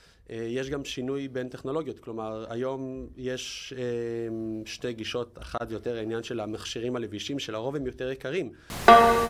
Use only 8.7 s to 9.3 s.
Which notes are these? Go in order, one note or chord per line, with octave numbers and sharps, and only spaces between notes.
A#3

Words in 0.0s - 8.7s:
אה, יש גם שינוי בין טכנולוגיות, כלומר, היום יש אה, שתי גישות, אחת יותר העניין של המכשירים הלבישים, שלרוב הם יותר יקרים,